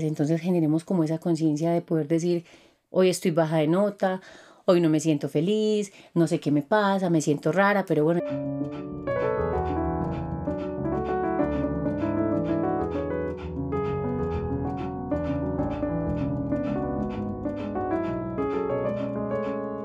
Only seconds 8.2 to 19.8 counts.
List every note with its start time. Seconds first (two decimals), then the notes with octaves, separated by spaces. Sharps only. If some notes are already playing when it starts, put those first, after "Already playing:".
Already playing: C#4 D5
8.30 C#3
8.44 C#3
8.60 D3
8.76 F#3
8.91 F#1
9.07 B2 C#5
9.16 B4
9.22 B2 A4
9.37 E2 G#4
9.53 E2 F#4
9.69 D3
9.76 E4
9.84 E2
10.00 F#1
10.15 F#1
10.31 F#1
10.47 F#3 D4
10.62 F#3
10.77 C#2
10.85 E4
10.92 A3 F#4
11.09 F#3 F#4
11.23 F#3 E4
11.39 D2 D4
11.55 C#3
11.63 D4
11.70 E3
11.85 G#2 D4
12.01 G#2 E4
12.17 A3 E4
12.32 E3 D4
12.48 G#2 E4
12.63 E3 F#4
12.79 E2 G#4
12.94 D3 C#5
13.10 F#3 B4
13.26 F#3
13.42 E2
13.56 C#3
13.72 F#2 G#4
13.87 F#1
14.04 B3
14.18 E2 G#4
14.34 E1
14.50 C#3
14.65 F#3 F#4
14.81 F#3
14.96 B3
15.11 E2 D4
15.27 C#3
15.43 F#3
15.58 A1 D4
15.75 A1
15.82 D4
15.89 E3
16.06 E1
16.21 C#3
16.37 C#3
16.51 B3 D4
16.67 C#2
16.76 F#4
16.83 B3
16.98 G#1
17.14 G#2
17.29 G#2
17.44 B3 D4
17.60 G#3
17.75 G#2 F#4
17.91 F#3 E4
18.07 B1
18.22 F#3
18.38 C#4 G#4
18.53 F#3 A4
18.69 B2 C#5
18.84 G#3 D5
19.00 C#4
19.16 G#3
19.30 A3 C#5
19.46 C#4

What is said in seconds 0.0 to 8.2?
Entonces generemos como esa conciencia de poder decir, hoy estoy baja de nota, hoy no me siento feliz, no sé qué me pasa, me siento rara, pero bueno,